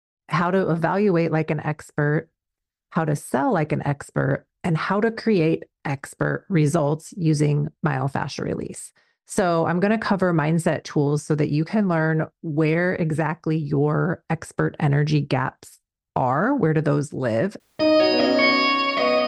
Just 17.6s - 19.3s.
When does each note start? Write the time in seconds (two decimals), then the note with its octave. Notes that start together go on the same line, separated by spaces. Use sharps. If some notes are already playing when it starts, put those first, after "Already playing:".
17.80 D#4 D#5
18.00 F#4 C#5
18.11 B3
18.19 C#4 D#5
18.39 C#5
18.97 B3 D#5